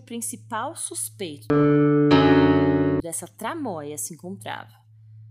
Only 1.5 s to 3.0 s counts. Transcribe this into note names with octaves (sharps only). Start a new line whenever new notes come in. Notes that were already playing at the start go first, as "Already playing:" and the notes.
Already playing: D3
F#2 F#3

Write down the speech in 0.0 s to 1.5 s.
o principal suspeito